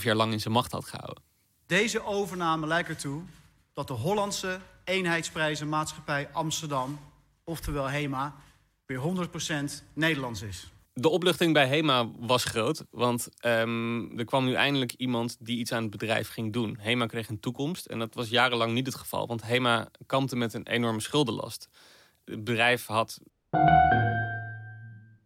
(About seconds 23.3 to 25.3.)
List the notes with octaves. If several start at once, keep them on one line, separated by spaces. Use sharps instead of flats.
D2 D#3 F5 F#5
D2 F5 F#5
A2 G6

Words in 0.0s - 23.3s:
jaar lang in zijn macht had gehouden. Deze overname lijkt ertoe dat de Hollandse eenheidsprijzenmaatschappij Amsterdam, oftewel HEMA, weer 100% Nederlands is. De opluchting bij HEMA was groot, want um, er kwam nu eindelijk iemand die iets aan het bedrijf ging doen. HEMA kreeg een toekomst en dat was jarenlang niet het geval, want HEMA kampte met een enorme schuldenlast. Het bedrijf had